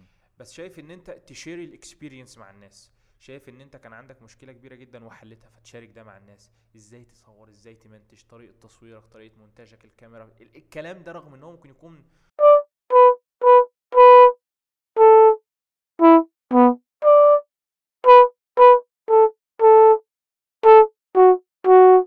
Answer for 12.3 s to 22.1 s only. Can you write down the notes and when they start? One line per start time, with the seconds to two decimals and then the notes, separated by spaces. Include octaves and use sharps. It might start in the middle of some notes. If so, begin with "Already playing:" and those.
12.41 D5
12.93 B4
13.44 B4
13.95 B4
14.99 A4
16.02 E4
16.53 B3
17.04 D5
18.07 B4
18.59 B4
19.10 A4
19.62 A4
20.65 A4
21.16 F#4
21.67 F#4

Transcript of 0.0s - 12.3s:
بس شايف إن أنت ت share ال experience مع الناس. شايف إن أنت كان عندك مشكلة كبيرة جدا وحلتها فتشارك ده مع الناس. إزاي تصور إزاي تمنتج طريقة تصويرك طريقة مونتاجك الكاميرا ال- الكلام ده رغم إن هو ممكن يكون